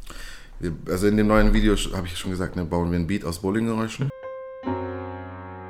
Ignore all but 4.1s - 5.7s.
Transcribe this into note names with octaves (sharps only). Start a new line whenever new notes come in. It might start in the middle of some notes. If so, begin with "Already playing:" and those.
Already playing: C5
C5
F#2 F#3 C4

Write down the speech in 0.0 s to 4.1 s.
also in dem neuen Video habe ich schon gesagt, ne, bauen wir ein Beat aus Bowlinggeräuschen.